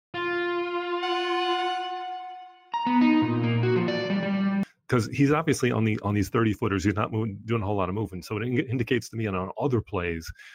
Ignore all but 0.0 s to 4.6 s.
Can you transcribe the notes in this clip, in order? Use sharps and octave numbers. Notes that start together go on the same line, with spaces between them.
F4
F#5
A#5
B3
D#4
A#2
A#3
F#4
F3
D5
G3
G3